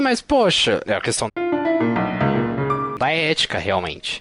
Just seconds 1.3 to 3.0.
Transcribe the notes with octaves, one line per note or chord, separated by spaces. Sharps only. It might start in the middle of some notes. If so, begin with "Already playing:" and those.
F4
D4
E4
A#2
B1
C#2
A#2
C#3
D6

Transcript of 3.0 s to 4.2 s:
da ética, realmente.